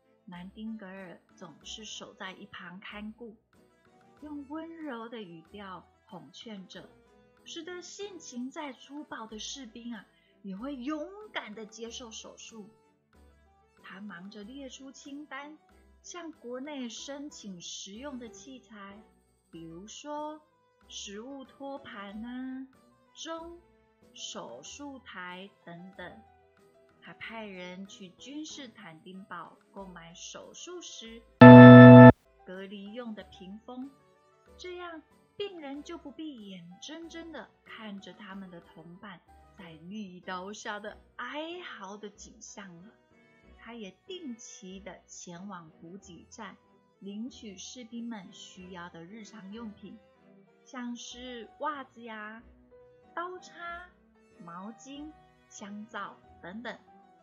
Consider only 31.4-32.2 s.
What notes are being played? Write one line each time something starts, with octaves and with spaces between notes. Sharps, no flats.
B2 B3 E5 A5